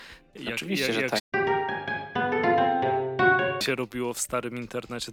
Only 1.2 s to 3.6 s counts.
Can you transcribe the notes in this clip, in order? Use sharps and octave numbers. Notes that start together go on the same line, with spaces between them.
G4
A#4
G#5
G#5
B3
A4
F4
C4
C3
F#4
C#5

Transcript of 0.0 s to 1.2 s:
Jak, Oczywiście, jak, jak tak.